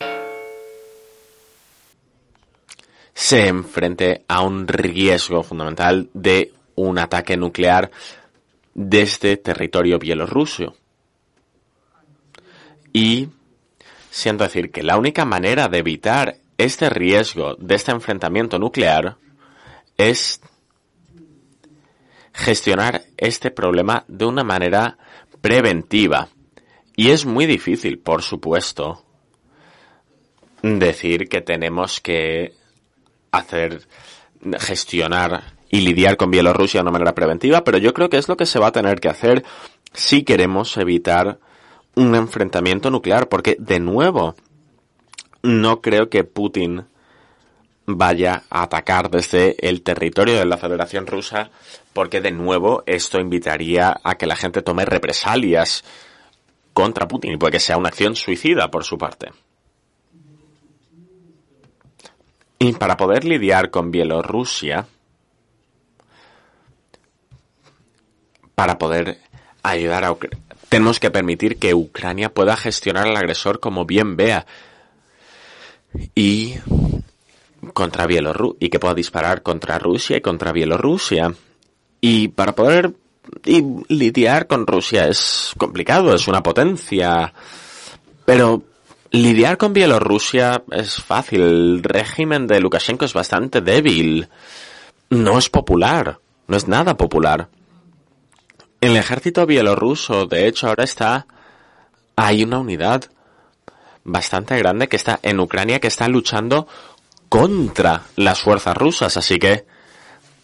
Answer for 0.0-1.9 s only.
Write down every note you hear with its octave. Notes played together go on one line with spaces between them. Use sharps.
A4 C#5 F5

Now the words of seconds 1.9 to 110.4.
se enfrente a un riesgo fundamental de un ataque nuclear desde territorio bielorruso. Y siento decir que la única manera de evitar este riesgo de este enfrentamiento nuclear es gestionar este problema de una manera preventiva. Y es muy difícil, por supuesto, decir que tenemos que hacer, gestionar y lidiar con Bielorrusia de una manera preventiva, pero yo creo que es lo que se va a tener que hacer si queremos evitar un enfrentamiento nuclear, porque de nuevo, no creo que Putin vaya a atacar desde el territorio de la Federación Rusa, porque de nuevo esto invitaría a que la gente tome represalias contra Putin y puede que sea una acción suicida por su parte. Y para poder lidiar con Bielorrusia, para poder ayudar a Ucrania, tenemos que permitir que Ucrania pueda gestionar al agresor como bien vea y contra Bielorrusia y que pueda disparar contra Rusia y contra Bielorrusia. Y para poder lidiar con Rusia es complicado, es una potencia, pero Lidiar con Bielorrusia es fácil. El régimen de Lukashenko es bastante débil. No es popular. No es nada popular. El ejército bielorruso, de hecho, ahora está... Hay una unidad bastante grande que está en Ucrania que está luchando contra las fuerzas rusas. Así que